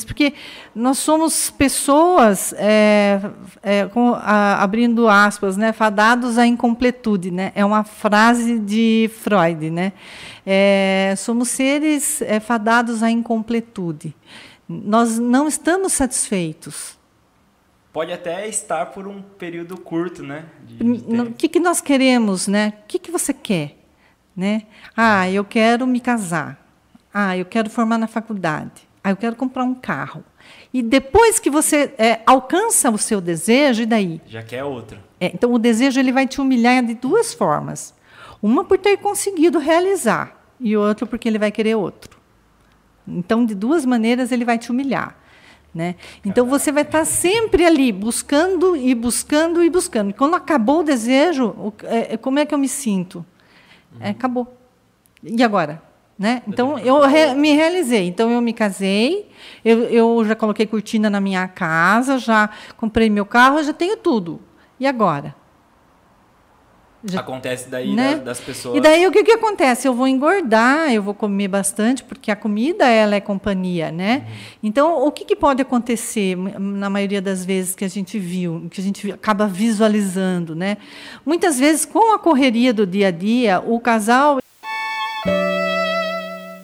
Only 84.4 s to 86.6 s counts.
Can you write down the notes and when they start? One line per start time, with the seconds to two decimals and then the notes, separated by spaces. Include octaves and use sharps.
84.64 A5 C#6
85.25 F#3 D5 E5